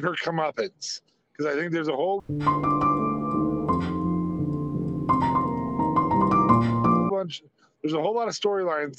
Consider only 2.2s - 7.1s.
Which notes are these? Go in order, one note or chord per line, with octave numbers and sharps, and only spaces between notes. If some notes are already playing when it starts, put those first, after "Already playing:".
D3
C6
D4 D6
D6
A3
D#2
F2 C6
F3
D3
F1
C3 C6
A#5
C6
A#3
D#3 A#5
C6
C2 A#5
C6
D6
A#2 C6
A#1 D6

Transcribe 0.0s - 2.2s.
her comeuppance because I think there's a whole